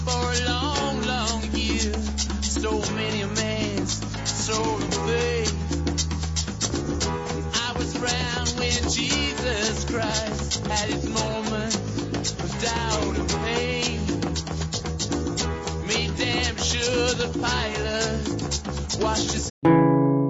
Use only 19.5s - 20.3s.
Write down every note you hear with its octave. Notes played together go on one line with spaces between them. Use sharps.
C#3 E3